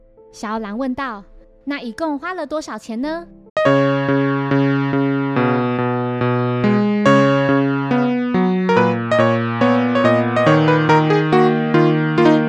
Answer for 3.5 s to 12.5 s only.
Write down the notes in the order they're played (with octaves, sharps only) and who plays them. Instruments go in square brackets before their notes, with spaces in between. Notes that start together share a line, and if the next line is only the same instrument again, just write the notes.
[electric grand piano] D#5
C#3 C#5
C#3
C#3
C#3
B2
B2
B2
G#3
C#3 C#5
C#3
B3
F#3
A#4
A#2 B4
D#5
A#2 C#5
B3 C#5
C#5
A#2 D#5
D#5
D#3 C#5
B4
D#3 A#4
G#4
A#3 F#4
D#3 F4
A#3 F4
D#4